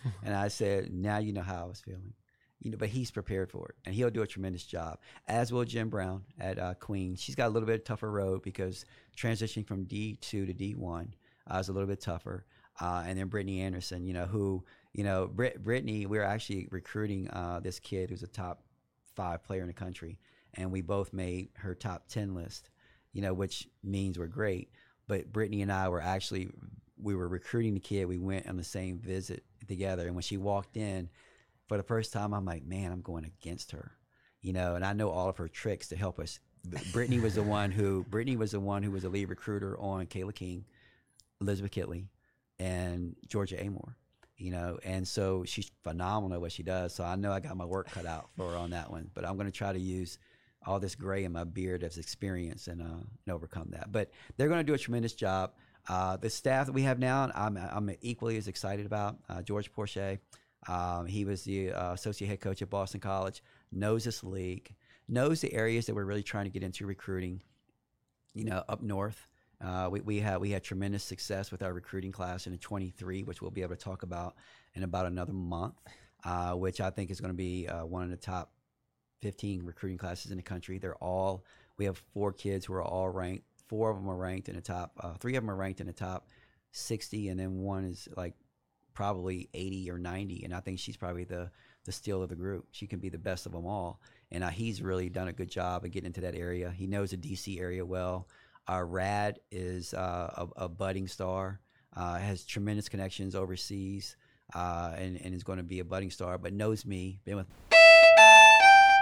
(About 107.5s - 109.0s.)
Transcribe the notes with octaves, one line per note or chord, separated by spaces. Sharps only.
E5
A5
G5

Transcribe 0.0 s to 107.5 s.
and I said, "Now you know how I was feeling." You know, but he's prepared for it, and he'll do a tremendous job. As will Jim Brown at uh, Queen. She's got a little bit tougher road because transitioning from D two to D one uh, is a little bit tougher. Uh, and then Brittany Anderson, you know, who you know, Brit- Brittany, we were actually recruiting uh, this kid who's a top five player in the country, and we both made her top 10 list, you know, which means we're great. But Brittany and I were actually, we were recruiting the kid. We went on the same visit together. And when she walked in for the first time, I'm like, man, I'm going against her, you know, and I know all of her tricks to help us. Brittany was the one who, Brittany was the one who was a lead recruiter on Cayla King, Elizabeth Kitley, and Georgia Amoore you know, and so she's phenomenal at what she does. So I know I got my work cut out for her on that one, but I'm going to try to use all this gray in my beard as experience and, uh, and overcome that. But they're going to do a tremendous job. Uh, the staff that we have now, I'm, I'm equally as excited about. Uh, George Porcha, um, he was the uh, associate head coach at Boston College, knows this league, knows the areas that we're really trying to get into recruiting, you know, up north. Uh, we, we had we had tremendous success with our recruiting class in 23, which we'll be able to talk about in about another month, uh, which I think is going to be uh, one of the top 15 recruiting classes in the country. They're all we have four kids who are all ranked. Four of them are ranked in the top. Uh, three of them are ranked in the top 60, and then one is like probably 80 or 90, and I think she's probably the the steal of the group. She can be the best of them all, and uh, he's really done a good job of getting into that area. He knows the DC area well. Uh, Rad is uh, a, a, budding star, uh, has tremendous connections overseas, uh, and, and is going to be a budding star, but knows me, been with